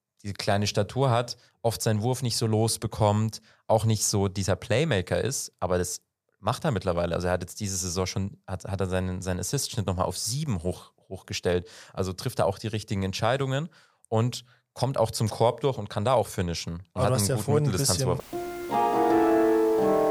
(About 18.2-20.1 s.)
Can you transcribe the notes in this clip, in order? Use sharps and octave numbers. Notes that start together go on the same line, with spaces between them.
F4
A#3 G#4 A#5 C6
E4 F#4 A#4
E4 A4 E5 C#6
D#3 G3